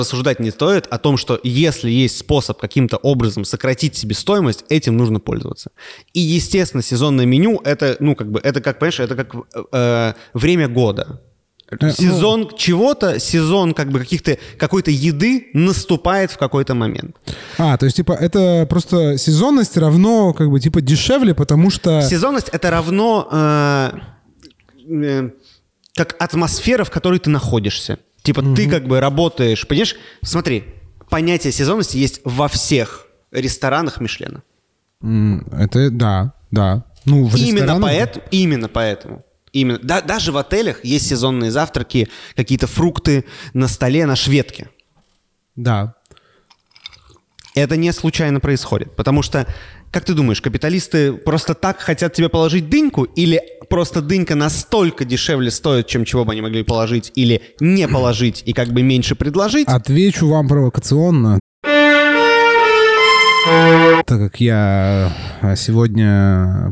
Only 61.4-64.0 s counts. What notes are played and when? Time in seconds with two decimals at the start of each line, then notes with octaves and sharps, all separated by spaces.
61.66 D4
62.14 A#4
62.61 A4
63.00 C6
63.48 E3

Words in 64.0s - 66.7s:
так как я э, сегодня